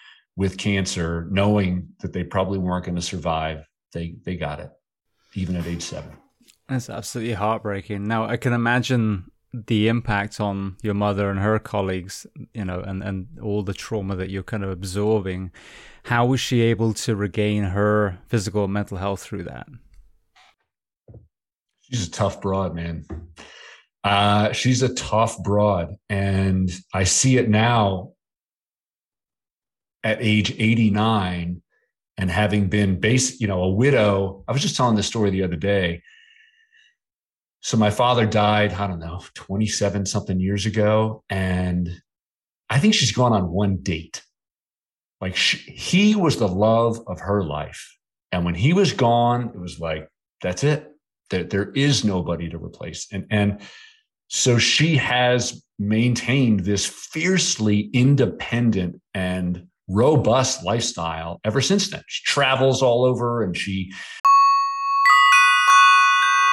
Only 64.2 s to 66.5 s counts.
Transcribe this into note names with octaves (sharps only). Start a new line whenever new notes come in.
C#6
D#6 B6
F#6 D#7
C#6 F#6
G6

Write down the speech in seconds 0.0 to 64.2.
with cancer, knowing that they probably weren't going to survive, they they got it, even at age seven. That's absolutely heartbreaking. Now, I can imagine the impact on your mother and her colleagues, you know, and, and all the trauma that you're kind of absorbing. How was she able to regain her physical and mental health through that? She's a tough broad, man. Uh, she's a tough broad. And I see it now at age 89 and having been base, you know, a widow. I was just telling this story the other day so my father died, I don't know, 27 something years ago. And I think she's gone on one date. Like she, he was the love of her life. And when he was gone, it was like, that's it. There, there is nobody to replace. And, and so she has maintained this fiercely independent and robust lifestyle ever since then. She travels all over and she,